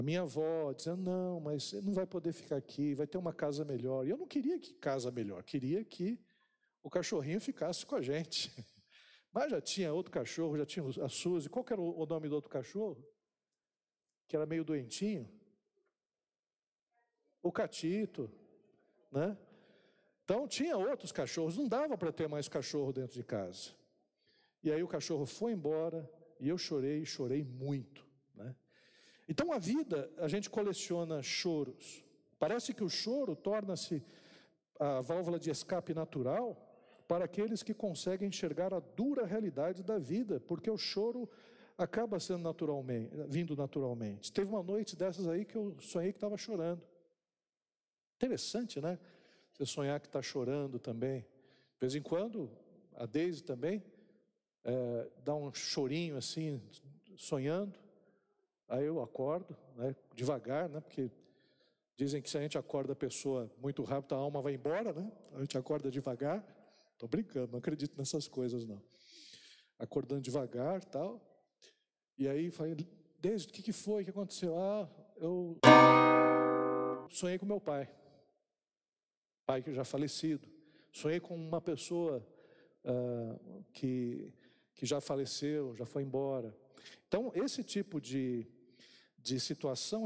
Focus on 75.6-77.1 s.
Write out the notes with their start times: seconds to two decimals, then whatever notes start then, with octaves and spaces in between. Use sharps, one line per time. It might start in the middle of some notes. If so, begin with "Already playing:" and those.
75.63 C3 B3 D#4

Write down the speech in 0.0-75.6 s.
minha avó, dizendo: não, mas você não vai poder ficar aqui, vai ter uma casa melhor. E eu não queria que casa melhor, queria que o cachorrinho ficasse com a gente. Mas já tinha outro cachorro, já tinha a Suzy. Qual era o nome do outro cachorro? Que era meio doentinho. O Catito, né? Então tinha outros cachorros, não dava para ter mais cachorro dentro de casa. E aí o cachorro foi embora e eu chorei, chorei muito, né? Então a vida, a gente coleciona choros. Parece que o choro torna-se a válvula de escape natural para aqueles que conseguem enxergar a dura realidade da vida, porque o choro acaba sendo naturalmente, vindo naturalmente. Teve uma noite dessas aí que eu sonhei que estava chorando. Interessante, né? Você sonhar que está chorando também. De vez em quando, a Deise também é, dá um chorinho assim, sonhando. Aí eu acordo, né, devagar, né, porque dizem que se a gente acorda a pessoa muito rápido, a alma vai embora, né? A gente acorda devagar. Estou brincando, não acredito nessas coisas, não. Acordando devagar tal. E aí falei, desde o que, que foi? Que aconteceu? Ah, eu